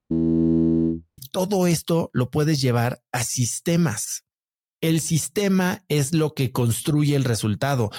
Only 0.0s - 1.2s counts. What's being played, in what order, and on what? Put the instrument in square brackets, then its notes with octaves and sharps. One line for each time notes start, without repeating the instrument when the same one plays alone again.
[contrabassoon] E2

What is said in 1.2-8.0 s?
todo esto lo puedes llevar a sistemas. El sistema es lo que construye el resultado,